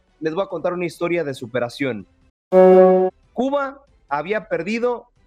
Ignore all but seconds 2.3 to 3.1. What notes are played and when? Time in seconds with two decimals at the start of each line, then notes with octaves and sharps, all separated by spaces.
2.53 F#3